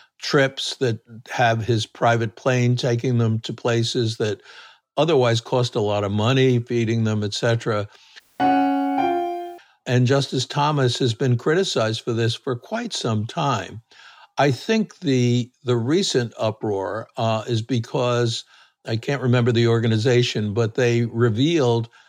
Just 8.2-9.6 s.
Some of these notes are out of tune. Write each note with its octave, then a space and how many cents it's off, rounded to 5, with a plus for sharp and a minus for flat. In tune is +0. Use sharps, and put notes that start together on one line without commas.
C#4 +0 F#5 +0
F4 +0 G5 +0